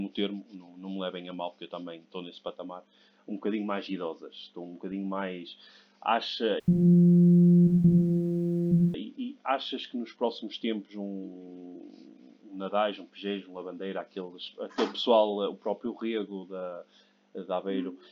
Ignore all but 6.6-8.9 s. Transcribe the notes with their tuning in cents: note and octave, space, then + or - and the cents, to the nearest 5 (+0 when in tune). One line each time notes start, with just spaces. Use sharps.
F3 +0
F3 -25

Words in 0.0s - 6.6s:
o termo, não, não me levem a mal, porque eu também estou nesse patamar, um bocadinho mais idosas. Estão um bocadinho mais. Acha,